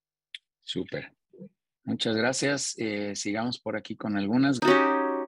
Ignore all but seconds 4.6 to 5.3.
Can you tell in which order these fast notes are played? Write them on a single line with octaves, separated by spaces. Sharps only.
D#4 F#4 C#4 G4